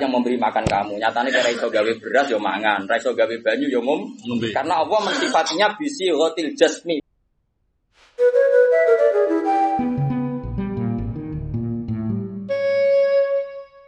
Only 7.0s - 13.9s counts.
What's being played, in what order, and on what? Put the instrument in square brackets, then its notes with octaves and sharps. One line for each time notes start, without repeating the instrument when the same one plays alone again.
[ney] B4
C#5
B4
E5
A#4
D5
G#4
E4
G5
[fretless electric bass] B3
C#3
B3
A#1
G3
A#2
G#1
D#3
D1
A#2
A2
G3
[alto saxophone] C#5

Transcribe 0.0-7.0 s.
yang memberi makan kamu. Nyatanya kira iso gawe beras yo mangan, ra iso gawe banyu yo ngum. Karena Allah mensifatinya bisi ghotil jasmi